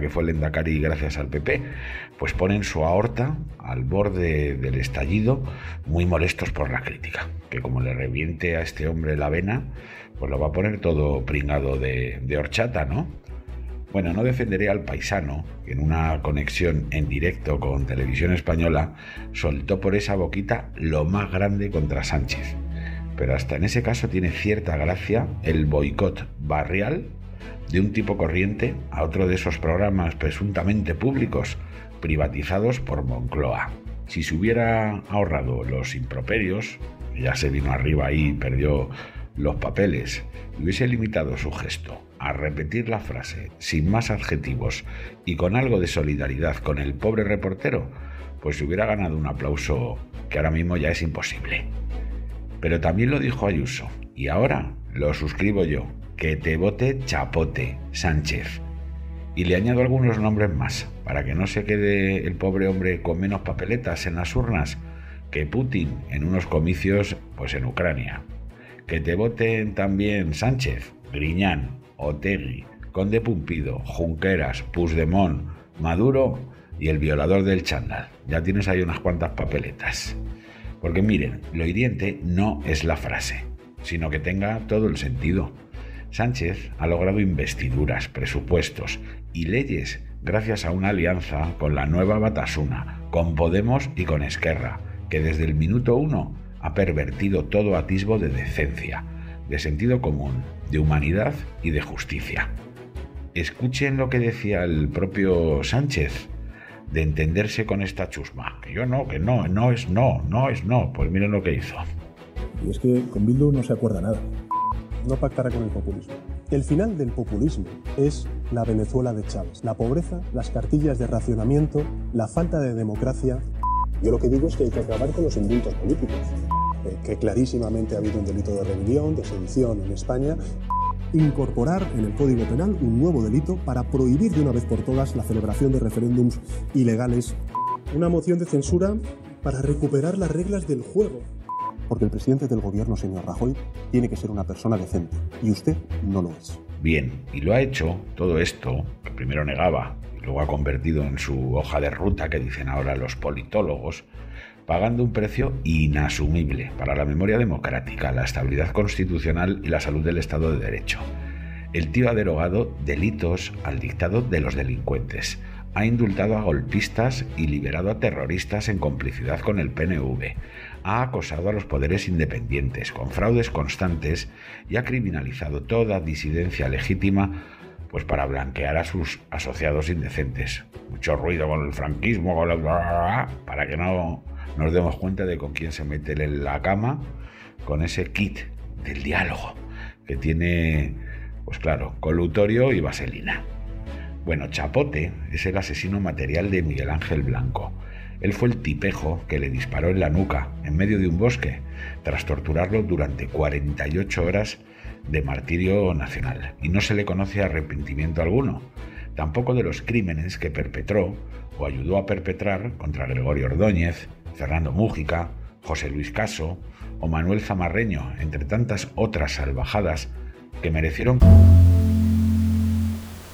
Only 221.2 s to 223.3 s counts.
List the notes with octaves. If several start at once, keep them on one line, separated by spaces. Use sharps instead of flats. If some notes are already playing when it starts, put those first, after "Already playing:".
F2 A3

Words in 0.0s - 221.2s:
que fue el Endacari gracias al PP, pues ponen su aorta al borde del estallido, muy molestos por la crítica, que como le reviente a este hombre la vena, pues lo va a poner todo pringado de, de horchata, ¿no? Bueno, no defenderé al paisano, que en una conexión en directo con Televisión Española soltó por esa boquita lo más grande contra Sánchez. Pero hasta en ese caso tiene cierta gracia el boicot barrial de un tipo corriente a otro de esos programas presuntamente públicos privatizados por Moncloa. Si se hubiera ahorrado los improperios, ya se vino arriba y perdió los papeles, y hubiese limitado su gesto a repetir la frase sin más adjetivos y con algo de solidaridad con el pobre reportero, pues hubiera ganado un aplauso que ahora mismo ya es imposible. Pero también lo dijo Ayuso, y ahora lo suscribo yo que te vote Chapote Sánchez. Y le añado algunos nombres más, para que no se quede el pobre hombre con menos papeletas en las urnas que Putin en unos comicios pues en Ucrania. Que te voten también Sánchez, Griñán, Otegui, Conde Pumpido, Junqueras, Puigdemont, Maduro y el violador del chándal. Ya tienes ahí unas cuantas papeletas. Porque miren, lo hiriente no es la frase, sino que tenga todo el sentido. Sánchez ha logrado investiduras, presupuestos y leyes gracias a una alianza con la nueva Batasuna, con Podemos y con Esquerra, que desde el minuto uno ha pervertido todo atisbo de decencia, de sentido común, de humanidad y de justicia. Escuchen lo que decía el propio Sánchez de entenderse con esta chusma. Que yo no, que no, no es no, no es no. Pues miren lo que hizo. Y es que con Bildu no se acuerda nada no pactará con el populismo. El final del populismo es la Venezuela de Chávez. La pobreza, las cartillas de racionamiento, la falta de democracia. Yo lo que digo es que hay que acabar con los indultos políticos. Eh, que clarísimamente ha habido un delito de rebelión, de sedición en España. Incorporar en el Código Penal un nuevo delito para prohibir de una vez por todas la celebración de referéndums ilegales. Una moción de censura para recuperar las reglas del juego porque el presidente del gobierno, señor Rajoy, tiene que ser una persona decente y usted no lo es. Bien, y lo ha hecho todo esto, que primero negaba y luego ha convertido en su hoja de ruta que dicen ahora los politólogos, pagando un precio inasumible para la memoria democrática, la estabilidad constitucional y la salud del Estado de Derecho. El tío ha derogado delitos al dictado de los delincuentes, ha indultado a golpistas y liberado a terroristas en complicidad con el PNV, ha acosado a los poderes independientes con fraudes constantes y ha criminalizado toda disidencia legítima pues para blanquear a sus asociados indecentes. Mucho ruido con el franquismo, con para que no nos demos cuenta de con quién se mete en la cama con ese kit del diálogo que tiene, pues claro, colutorio y vaselina. Bueno, Chapote es el asesino material de Miguel Ángel Blanco. Él fue el tipejo que le disparó en la nuca, en medio de un bosque, tras torturarlo durante 48 horas de martirio nacional. Y no se le conoce arrepentimiento alguno, tampoco de los crímenes que perpetró o ayudó a perpetrar contra Gregorio Ordóñez, Fernando Mújica, José Luis Caso o Manuel Zamarreño, entre tantas otras salvajadas que merecieron